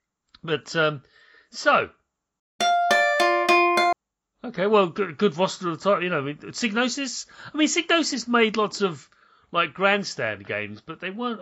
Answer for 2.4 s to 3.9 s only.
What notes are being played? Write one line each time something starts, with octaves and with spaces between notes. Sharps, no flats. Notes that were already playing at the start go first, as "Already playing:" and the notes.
F5
D5
F4
F4
F5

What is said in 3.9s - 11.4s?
okay, well, good, good roster of the time. You know, I mean, Psygnosis. I mean, Psygnosis made lots of like grandstand games, but they weren't.